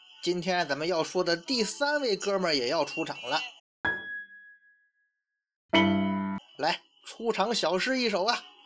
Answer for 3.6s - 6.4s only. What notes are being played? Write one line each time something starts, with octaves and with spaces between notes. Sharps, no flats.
G#6
G2 E4 B5 C#7 F#7 G7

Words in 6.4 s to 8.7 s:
来出场小诗一首啊！